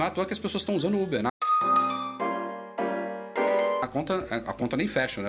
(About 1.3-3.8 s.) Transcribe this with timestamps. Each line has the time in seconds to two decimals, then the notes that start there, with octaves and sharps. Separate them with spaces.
1.42 D#6
1.61 A#2 G3 C4 D#6
1.76 D#6
1.90 D6
2.19 G3 A#3 C#4 F4 C6
2.78 G3 A#3 C#4 F4 B5
3.35 G#3 B3 D4 G4 A#4 C6
3.47 B5
3.59 C6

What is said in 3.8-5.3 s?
A conta, a conta nem fecha, né?